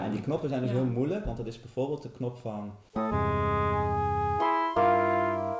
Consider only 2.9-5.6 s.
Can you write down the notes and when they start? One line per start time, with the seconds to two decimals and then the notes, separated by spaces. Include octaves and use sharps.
2.96 A2 A3 A4 D#6
3.12 E2 G2 C3 G#3 G#4
4.40 E4 C6
4.76 G2 A#3 E4 F4